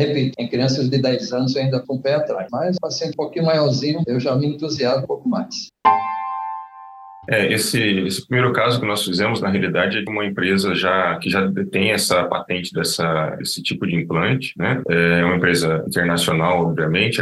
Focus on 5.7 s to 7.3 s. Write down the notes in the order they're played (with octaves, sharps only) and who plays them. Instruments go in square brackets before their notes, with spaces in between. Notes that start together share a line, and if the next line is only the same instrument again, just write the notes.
[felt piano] G5 A5 C6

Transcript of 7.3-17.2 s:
É, esse, esse primeiro caso que nós fizemos, na realidade, é de uma empresa já que já tem essa patente dessa, desse tipo de implante, né? É uma empresa internacional, obviamente.